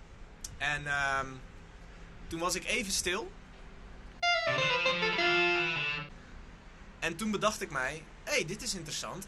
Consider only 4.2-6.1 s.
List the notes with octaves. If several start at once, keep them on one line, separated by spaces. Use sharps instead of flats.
F5
E5
C3 D5
D3
E3 C5
F3 B4
G3 C5
F3
A4
G3
D3 F4
E3
F3
E3
D3